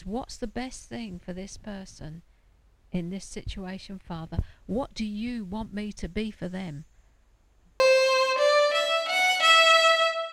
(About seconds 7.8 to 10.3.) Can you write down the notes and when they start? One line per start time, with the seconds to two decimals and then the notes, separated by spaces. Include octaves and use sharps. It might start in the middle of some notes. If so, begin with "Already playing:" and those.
Already playing: C5
8.39 D5
8.74 E5
9.09 F#5
9.43 E5